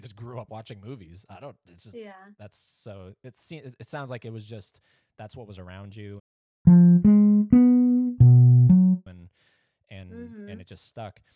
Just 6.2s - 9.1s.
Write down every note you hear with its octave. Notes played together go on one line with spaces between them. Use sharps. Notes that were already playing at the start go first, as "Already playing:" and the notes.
F3
G#3
B3
B2
F#3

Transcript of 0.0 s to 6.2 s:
just grew up watching movies. I don't it's just Yeah. that's so it seems it sounds like it was just that's what was around you